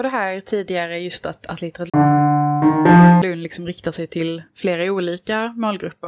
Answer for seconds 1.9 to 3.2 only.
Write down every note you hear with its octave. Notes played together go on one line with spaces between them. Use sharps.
D3
D#3
F3